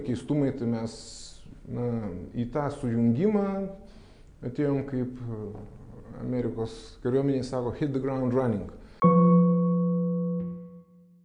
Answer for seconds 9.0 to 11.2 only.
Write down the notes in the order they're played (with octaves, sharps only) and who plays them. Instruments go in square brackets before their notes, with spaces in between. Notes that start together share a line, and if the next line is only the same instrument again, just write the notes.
[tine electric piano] F3 B4 C#6